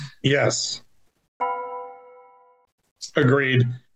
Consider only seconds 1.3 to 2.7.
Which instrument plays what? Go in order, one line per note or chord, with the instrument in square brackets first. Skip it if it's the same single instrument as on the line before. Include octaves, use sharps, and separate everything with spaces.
[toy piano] B4 F5 G5 B5 E6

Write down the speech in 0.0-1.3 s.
Yes.